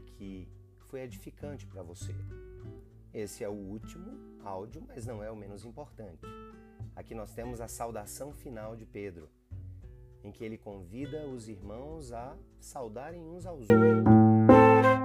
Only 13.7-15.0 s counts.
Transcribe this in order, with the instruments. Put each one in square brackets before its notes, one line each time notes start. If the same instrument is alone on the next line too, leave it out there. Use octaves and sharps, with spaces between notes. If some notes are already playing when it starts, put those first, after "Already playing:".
Already playing: [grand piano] A2 F#3 [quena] A#4
[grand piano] A2
[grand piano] C4 [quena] A4
[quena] C5